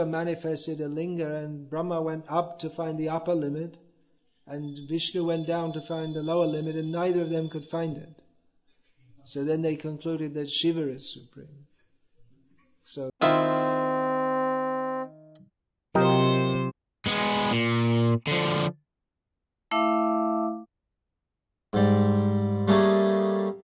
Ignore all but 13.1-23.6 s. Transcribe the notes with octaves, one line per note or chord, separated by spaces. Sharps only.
D#3 C4 E4 F4
C3 F#3 F4 G4 A#4 C5 D#5 G5
G#3 B3
A#2
D3 F3
A3 E4 E5 F5 D6
G#2 G3
G3 A3 A#3 C#4 G#4